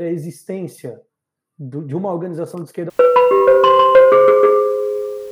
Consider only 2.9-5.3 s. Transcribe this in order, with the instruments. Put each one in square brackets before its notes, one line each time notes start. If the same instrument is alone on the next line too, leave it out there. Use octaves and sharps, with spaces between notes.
[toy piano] B4
B5
G4
C5
C6
C6
C5
G#4
G#4
G#4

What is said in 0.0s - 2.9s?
a existência do, de uma organização de esquerda